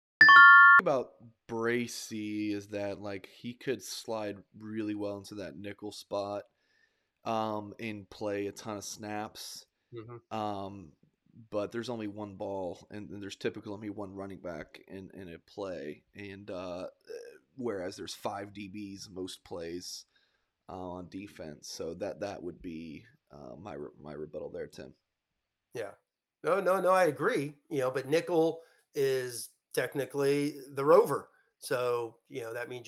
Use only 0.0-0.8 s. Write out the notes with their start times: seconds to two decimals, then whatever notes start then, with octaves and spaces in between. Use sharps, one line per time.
0.21 A6
0.29 C#6
0.36 F6